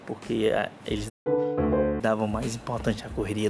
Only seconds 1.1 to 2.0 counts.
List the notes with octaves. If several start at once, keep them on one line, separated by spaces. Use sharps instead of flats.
D3 B4
D2
C5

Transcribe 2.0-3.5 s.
davam mais importância à correria